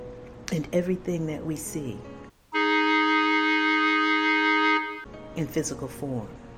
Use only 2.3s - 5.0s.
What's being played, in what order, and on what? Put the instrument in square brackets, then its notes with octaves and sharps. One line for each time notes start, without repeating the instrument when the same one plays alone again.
[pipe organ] D#4 G#4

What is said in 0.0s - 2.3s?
And everything that we see